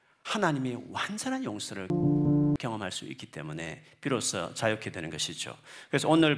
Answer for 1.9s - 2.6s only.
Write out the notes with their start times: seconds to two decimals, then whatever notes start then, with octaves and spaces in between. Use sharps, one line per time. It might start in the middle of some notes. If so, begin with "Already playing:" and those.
Already playing: D3 F3
2.03 D3
2.25 D3